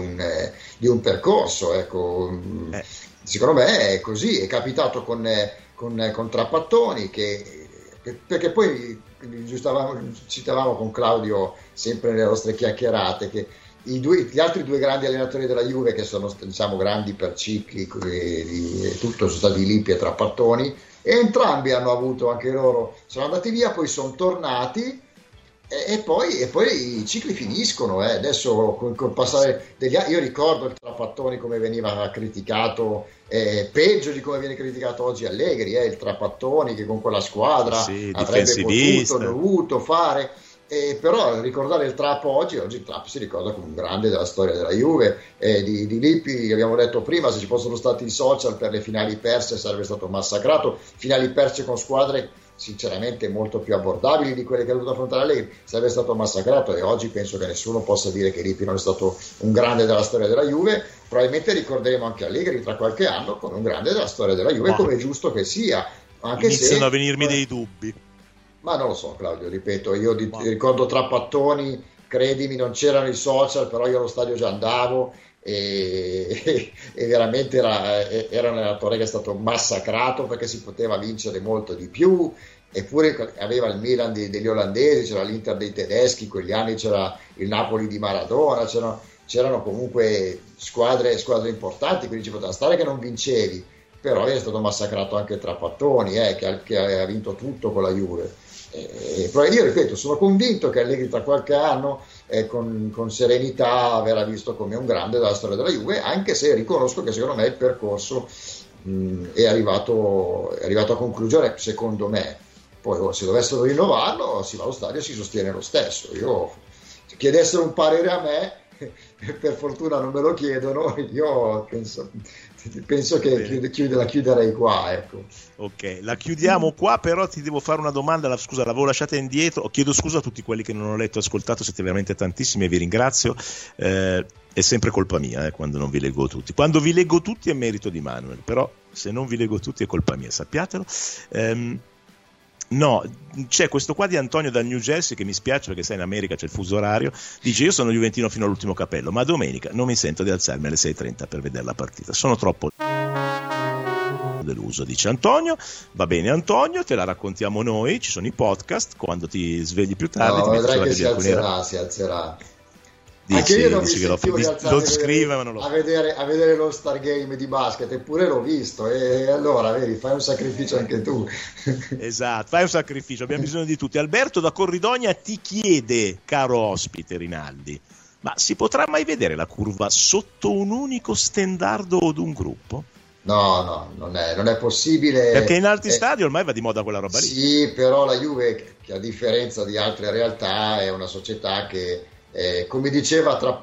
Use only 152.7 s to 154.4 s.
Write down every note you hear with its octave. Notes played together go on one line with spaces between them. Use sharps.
C#3 D#4
C#4
C3 D#4
F#4
C#3
C3